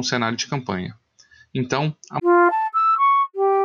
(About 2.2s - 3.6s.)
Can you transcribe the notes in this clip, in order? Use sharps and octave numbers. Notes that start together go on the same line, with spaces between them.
F4
A5
E6
C#6
G4